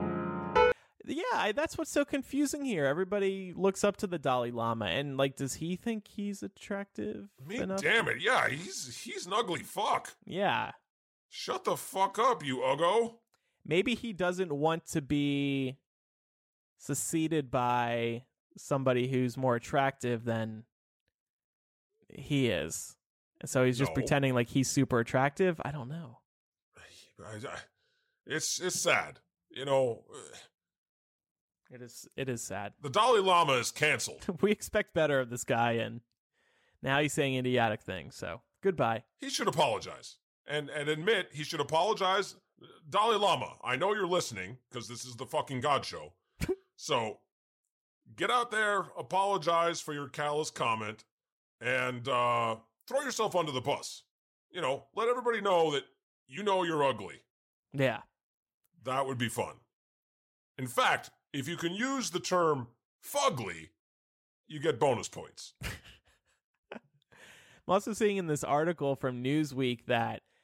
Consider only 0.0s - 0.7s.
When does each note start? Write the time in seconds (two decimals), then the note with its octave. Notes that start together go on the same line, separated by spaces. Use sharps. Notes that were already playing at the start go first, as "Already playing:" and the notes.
Already playing: F#2 D3 F3 G#3
0.55 A4 B4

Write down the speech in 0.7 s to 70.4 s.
Yeah, I, that's what's so confusing here. Everybody looks up to the Dalai Lama, and like, does he think he's attractive I mean, enough? damn it. Yeah, he's he's an ugly fuck. Yeah, Shut the fuck up, you uggo. maybe he doesn't want to be succeeded by somebody who's more attractive than he is, and so he's just No. pretending like he's super attractive. I don't know. It's it's sad. You know, It is. It is sad. the Dalai Lama is canceled. we expect better of this guy, and now he's saying idiotic things. So goodbye. He should apologize and and admit he should apologize. Dalai Lama, I know you're listening because this is the fucking God show. so get out there, apologize for your callous comment, and uh, throw yourself under the bus. you know, let everybody know that you know you're ugly. Yeah. That would be fun. In fact, if you can use the term fugly, you get bonus points. I'm also seeing in this article from Newsweek that